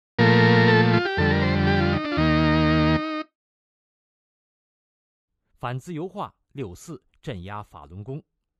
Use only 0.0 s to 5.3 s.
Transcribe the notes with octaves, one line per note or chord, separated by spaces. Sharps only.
A#2 F3 A3 A#4
A4
F4
G4
F2 D3 G3 A4
A#4
C5
G4
F4
D#4
D4
F4
D#2 D#3 A#3 D#4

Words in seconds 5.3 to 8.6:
反自由化、六四镇压法轮功。